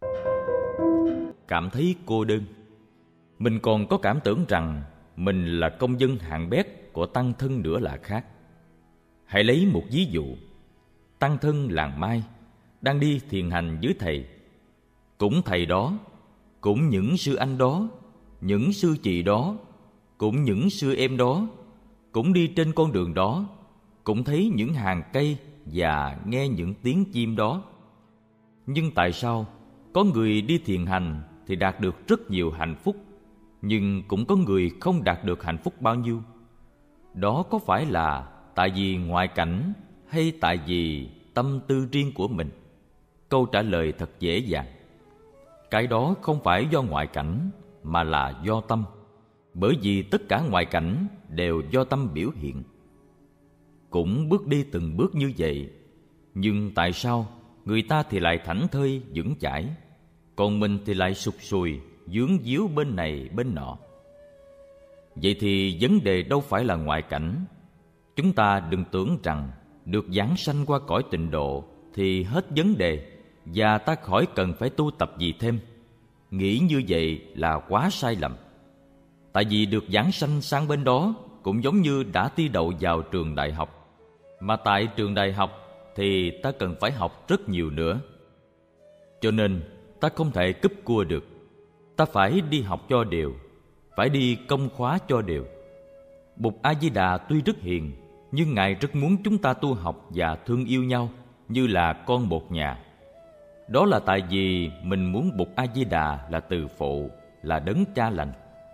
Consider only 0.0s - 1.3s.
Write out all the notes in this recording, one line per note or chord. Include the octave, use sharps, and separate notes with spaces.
C5
C5
B4
C5
E4
C4